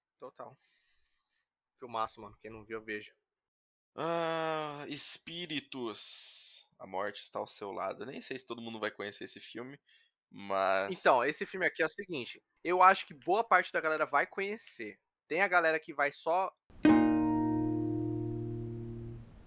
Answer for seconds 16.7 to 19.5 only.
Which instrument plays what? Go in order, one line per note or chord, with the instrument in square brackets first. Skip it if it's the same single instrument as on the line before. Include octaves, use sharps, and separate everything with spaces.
[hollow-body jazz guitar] A#2 D#4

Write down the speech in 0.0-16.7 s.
Total. Filmaço, mano. Quem não viu, veja. Ah, Espíritos. A morte está ao seu lado. Nem sei se todo mundo vai conhecer esse filme, mas. Então, esse filme aqui é o seguinte. Eu acho que boa parte da galera vai conhecer. Tem a galera que vai só